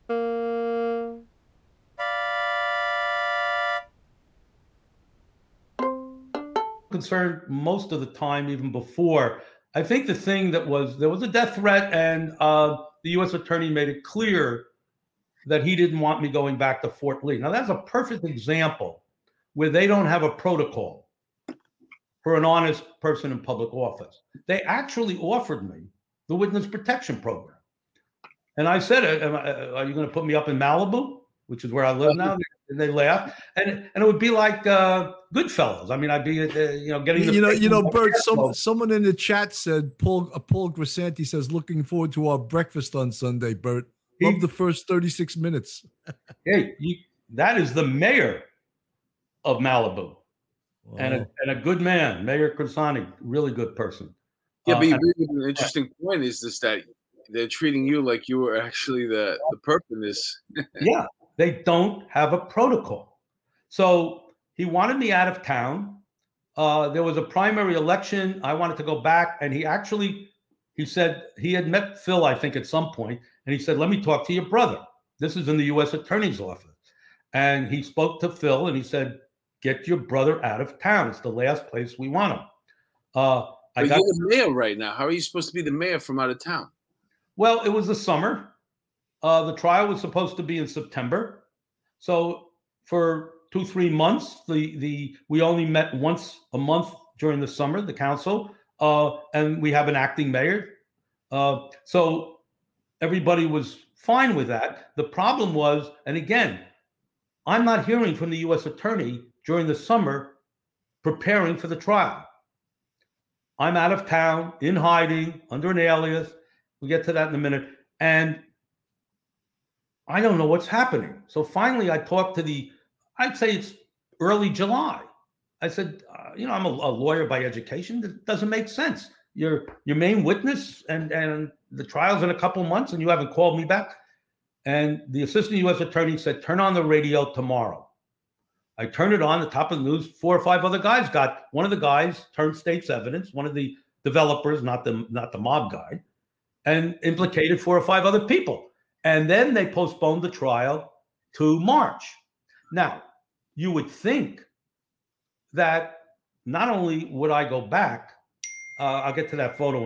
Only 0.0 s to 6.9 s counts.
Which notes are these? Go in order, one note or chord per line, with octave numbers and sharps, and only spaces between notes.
A#3
D5 F5 B5
C4 C5
D4
A4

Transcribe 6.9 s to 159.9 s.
concerned most of the time, even before. I think the thing that was there was a death threat, and uh, the U.S. attorney made it clear that he didn't want me going back to Fort Lee. Now, that's a perfect example where they don't have a protocol for an honest person in public office. They actually offered me the witness protection program. And I said, Are you going to put me up in Malibu? which is where I live now. And they laugh, and and it would be like uh, Goodfellas. I mean, I'd be uh, you know getting you know you know Burt. Some, someone in the chat said Paul uh, Paul Grisanti says looking forward to our breakfast on Sunday. Burt, love he, the first thirty six minutes. hey, you, that is the mayor of Malibu, wow. and a, and a good man, Mayor Grisanti, really good person. Yeah, but uh, an interesting point is this that they're treating you like you were actually the the. This yeah, they don't have a protocol. So he wanted me out of town. Uh, there was a primary election. I wanted to go back, and he actually he said he had met Phil, I think, at some point, and he said, "Let me talk to your brother." This is in the U.S. Attorney's office, and he spoke to Phil, and he said, "Get your brother out of town. It's the last place we want him." Uh, I got, you're the mayor right now. How are you supposed to be the mayor from out of town? Well, it was the summer. Uh, the trial was supposed to be in September. So for two, three months, the, the we only met once a month during the summer, the council, uh, and we have an acting mayor. Uh, so everybody was fine with that. The problem was, and again, I'm not hearing from the U.S. attorney during the summer preparing for the trial. I'm out of town, in hiding, under an alias. We get to that in a minute. And I don't know what's happening. So finally, I talked to the, I'd say it's early July. I said, uh, you know, I'm a, a, lawyer by education. That doesn't make sense. Your your main witness and and the trial's in a couple months, and you haven't called me back. And the assistant U.S. attorney said, turn on the radio tomorrow. I turned it on. The top of the news. Four or five other guys got. One of the guys turned state's evidence. One of the developers, not the not the mob guy, and implicated four or five other people. And then they postponed the trial to March. Now, you would think that not only would I go back, uh, I'll get to that photo